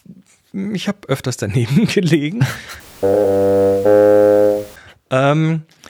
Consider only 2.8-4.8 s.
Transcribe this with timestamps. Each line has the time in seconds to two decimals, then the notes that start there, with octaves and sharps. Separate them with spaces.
3.03 G2
3.14 G#2
3.24 G2
3.85 G#2